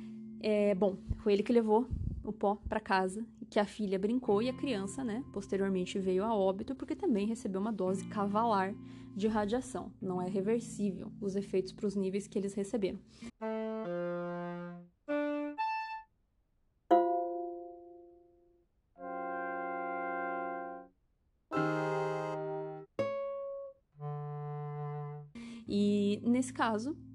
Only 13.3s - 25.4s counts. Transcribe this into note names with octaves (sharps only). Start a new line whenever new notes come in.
A3
F3
D4
A5
F4 F#4 C5 F5
F#2 F4 C5 F5 G5
D#3 D#4 G4 G#4 C5 G5 E6
C#5
D3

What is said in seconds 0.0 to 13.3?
é, bom, foi ele que levou o pó para casa, que a filha brincou e a criança, né, posteriormente veio a óbito porque também recebeu uma dose cavalar de radiação. Não é reversível os efeitos para os níveis que eles receberam.